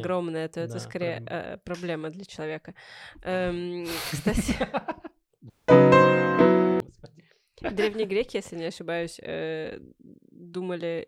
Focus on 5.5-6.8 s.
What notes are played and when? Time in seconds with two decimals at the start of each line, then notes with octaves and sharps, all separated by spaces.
5.68 C#3 F#3 B3 D#4 B4
5.92 C5
6.39 F#3 B3 E4